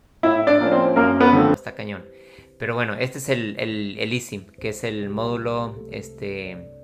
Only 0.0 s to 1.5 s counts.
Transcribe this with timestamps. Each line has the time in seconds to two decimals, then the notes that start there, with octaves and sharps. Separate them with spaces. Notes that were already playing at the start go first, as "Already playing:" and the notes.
0.23 A2 E4 E5
0.47 D4 D5
0.59 F3 A#3 C#4
0.72 C4 C5
0.96 F#2 A#3 A#4
1.20 B3 B4
1.33 D3 F3 A3 C4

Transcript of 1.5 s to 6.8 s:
Está cañón. Pero bueno, este es el, el, ISIM, que es el módulo este,